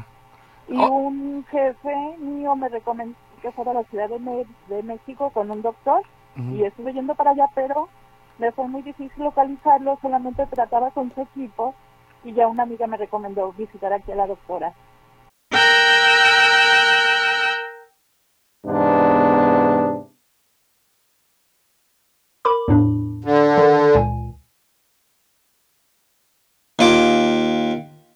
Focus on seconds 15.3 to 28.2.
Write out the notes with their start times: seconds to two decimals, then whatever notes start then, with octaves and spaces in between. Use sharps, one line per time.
15.53 A#4 G5 E6 F#6
18.66 E2 G#2 C3 B3 D4
22.45 A#4 B5 D6
22.68 E2 A2 D4
23.24 D3
23.57 D#3
23.95 C#2 A#2 G#5
26.79 D#2 F4 D6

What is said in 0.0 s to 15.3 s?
Y oh. un jefe mío me recomendó que fuera a la Ciudad de, de México con un doctor y estuve yendo para allá, pero me fue muy difícil localizarlo, solamente trataba con su equipo y ya una amiga me recomendó visitar aquí a la doctora.